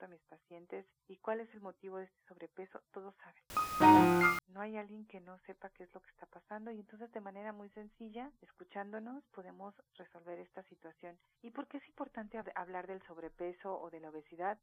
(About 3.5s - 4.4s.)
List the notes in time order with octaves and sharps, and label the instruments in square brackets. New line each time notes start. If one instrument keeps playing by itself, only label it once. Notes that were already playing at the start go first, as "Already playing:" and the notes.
[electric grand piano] D#6
G#2 F#3 D#4 F#5 A#5 D#7
F3 F#5
D6 D#6 F6 C7